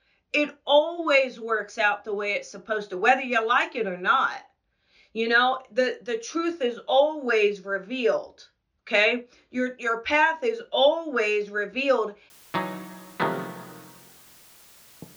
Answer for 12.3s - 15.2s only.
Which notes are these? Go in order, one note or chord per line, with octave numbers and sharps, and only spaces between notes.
E3 F#3 D#4
C3 D#3 F3 F#3 A3 B3